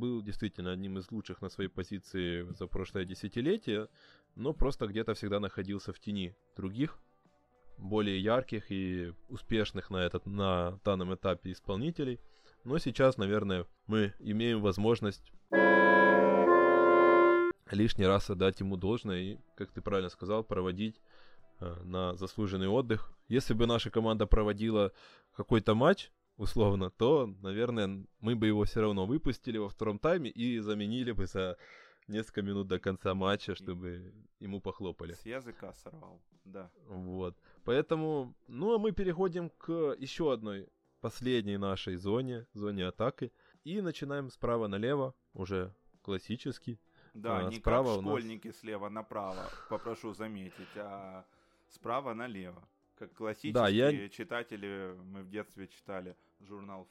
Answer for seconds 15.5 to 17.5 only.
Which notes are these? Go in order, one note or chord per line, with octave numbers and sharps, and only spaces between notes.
F2 C#3 G3 E4
F2 C#3 G3 F4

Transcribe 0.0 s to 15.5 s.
был действительно одним из лучших на своей позиции за прошлое десятилетие, но просто где-то всегда находился в тени других более ярких и успешных на, этот, на данном этапе исполнителей. Но сейчас, наверное, мы имеем возможность